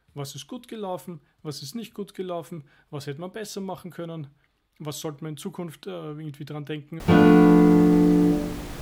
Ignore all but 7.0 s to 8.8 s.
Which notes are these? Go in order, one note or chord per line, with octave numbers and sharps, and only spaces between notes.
F3 A3 B3 D4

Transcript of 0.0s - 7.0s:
Was ist gut gelaufen? Was ist nicht gut gelaufen? Was hätte man besser machen können? Was sollte man in Zukunft äh, irgendwie dran denken?